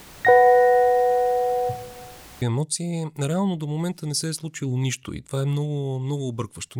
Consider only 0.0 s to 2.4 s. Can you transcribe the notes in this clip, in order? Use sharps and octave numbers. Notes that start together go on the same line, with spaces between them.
B4 F#5 A#6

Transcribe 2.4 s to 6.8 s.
емоции, реално до момента не се е случило нищо и това е много, много объркващо.